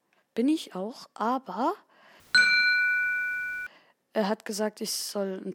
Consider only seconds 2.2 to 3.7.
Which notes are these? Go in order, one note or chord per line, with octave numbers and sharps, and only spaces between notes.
F#6 D7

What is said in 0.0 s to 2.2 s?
bin ich auch, aber